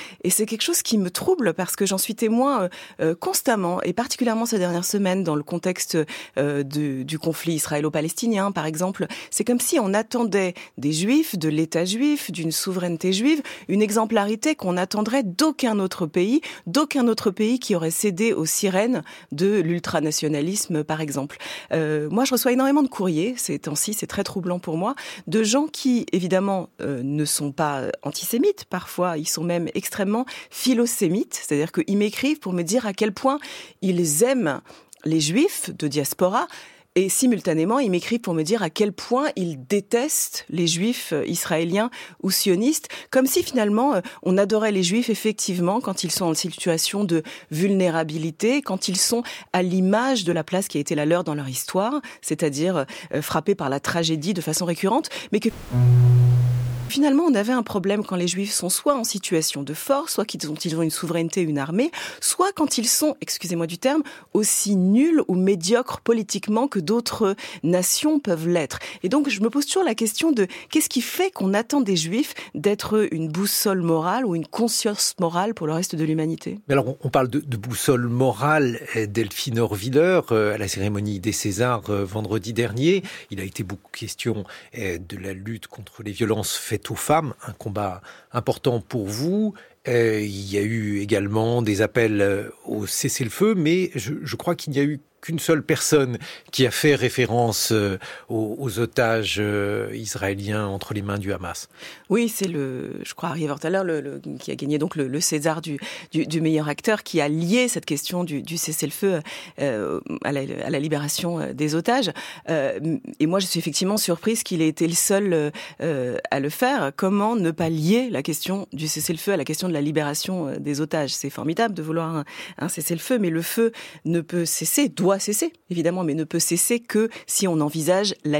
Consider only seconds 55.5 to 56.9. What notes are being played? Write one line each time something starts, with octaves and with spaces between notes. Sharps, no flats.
B2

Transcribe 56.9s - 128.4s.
finalement on avait un problème quand les juifs sont soit en situation de force, soit qu'ils ont, ils ont une souveraineté, une armée, soit quand ils sont, excusez-moi du terme, aussi nuls ou médiocres politiquement que d'autres nations peuvent l'être. Et donc, je me pose toujours la question de qu'est-ce qui fait qu'on attend des juifs d'être une boussole morale ou une conscience morale pour le reste de l'humanité? Mais alors, on parle de, de boussole morale. Delphine Orviller, euh, à la cérémonie des Césars euh, vendredi dernier, il a été beaucoup question euh, de la lutte contre les violences faites aux femmes, un combat important pour vous. il y a eu également des appels au cessez-le-feu, mais je, je crois qu'il n'y a eu qu'une seule personne qui a fait référence euh, aux, otages euh, israéliens entre les mains du Hamas. Oui, c'est le, je crois, Harry Vortaler, le, qui a gagné donc le, César du, meilleur acteur, qui a lié cette question du, cessez-le-feu euh, à, la, libération des otages. et moi, je suis effectivement surprise qu'il ait été le seul à le faire. Comment ne pas lier la question du cessez-le-feu à la question de la libération des otages? C'est formidable de vouloir un cessez-le-feu, mais le feu ne peut cesser, doit cesser, évidemment, mais ne peut cesser que si on envisage la